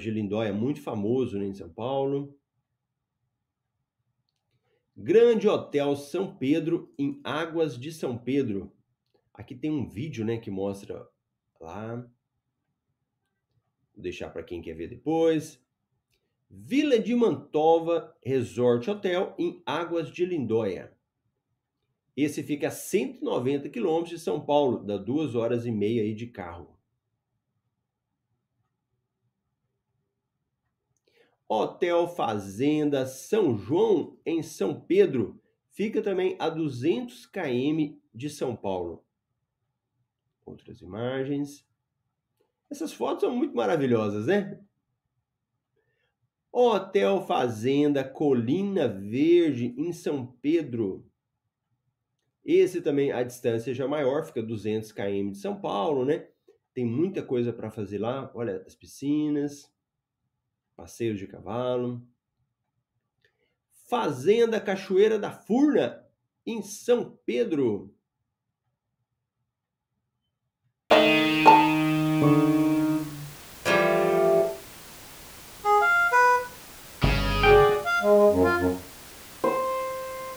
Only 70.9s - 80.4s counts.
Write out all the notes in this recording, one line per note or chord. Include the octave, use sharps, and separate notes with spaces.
D#3 A3 D#5 F5
A#4 A5
D3 C#6
E3 F3 G3 A3
G#4
F5
B4
G1 C#3
F#4 G#4 D5 G5
F5
G#3
G#3
F#2
F4
F#2
C5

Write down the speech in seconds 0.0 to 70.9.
de Lindóia é muito famoso né, em São Paulo. Grande Hotel São Pedro em Águas de São Pedro. Aqui tem um vídeo, né, que mostra lá. Vou deixar para quem quer ver depois. Vila de Mantova Resort Hotel em Águas de Lindóia. Esse fica a 190 quilômetros de São Paulo, dá duas horas e meia aí de carro. Hotel Fazenda São João, em São Pedro, fica também a 200 km de São Paulo. Outras imagens. Essas fotos são muito maravilhosas, né? Hotel Fazenda Colina Verde, em São Pedro. Esse também, a distância já maior, fica 200 km de São Paulo, né? Tem muita coisa para fazer lá. Olha, as piscinas passeios de cavalo. Fazenda Cachoeira da Furna, em São Pedro.